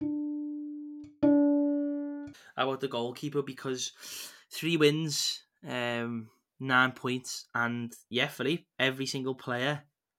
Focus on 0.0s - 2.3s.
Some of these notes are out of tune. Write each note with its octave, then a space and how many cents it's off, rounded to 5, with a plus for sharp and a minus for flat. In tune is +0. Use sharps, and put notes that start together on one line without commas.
D4 +15
D4 -30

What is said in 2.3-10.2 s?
about the goalkeeper because three wins, um, nine points, and yeah, Philippe, every single player